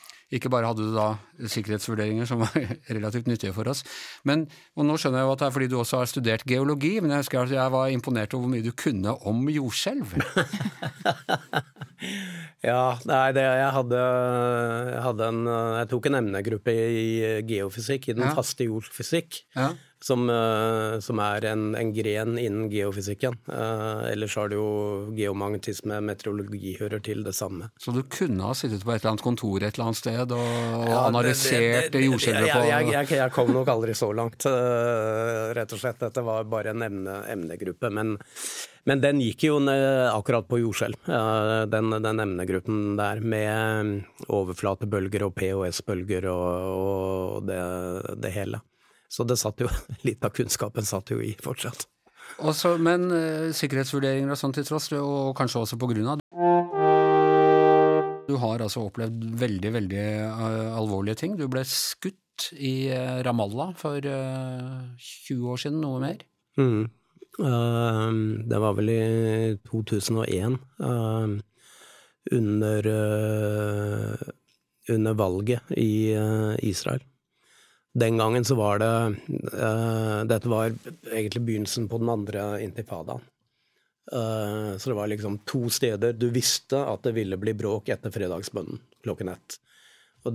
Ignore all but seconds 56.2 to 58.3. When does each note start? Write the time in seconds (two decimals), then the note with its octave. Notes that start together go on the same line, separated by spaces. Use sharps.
56.34 F3
56.73 D#3 G4